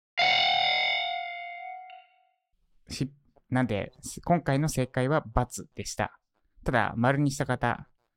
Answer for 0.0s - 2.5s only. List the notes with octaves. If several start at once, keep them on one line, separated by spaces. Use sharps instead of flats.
F5 F#5